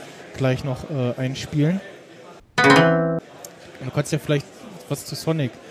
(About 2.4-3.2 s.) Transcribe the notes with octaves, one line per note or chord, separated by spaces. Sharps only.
B3
C#3
C4
E3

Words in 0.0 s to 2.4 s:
gleich noch äh, einspielen.